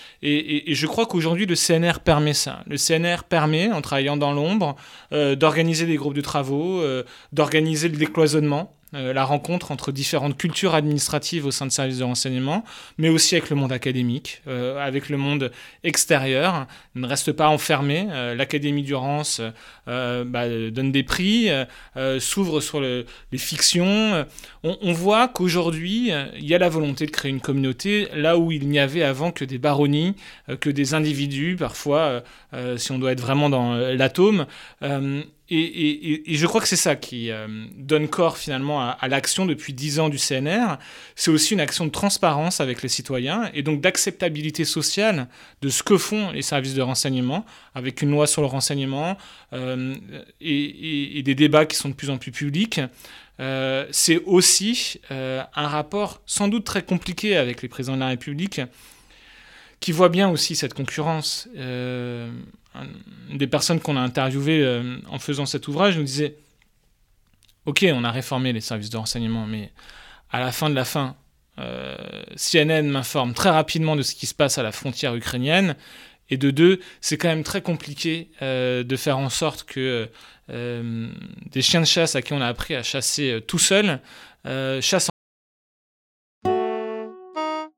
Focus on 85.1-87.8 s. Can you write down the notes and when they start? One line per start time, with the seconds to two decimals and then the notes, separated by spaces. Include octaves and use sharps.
86.45 A3 F#4
87.36 D#4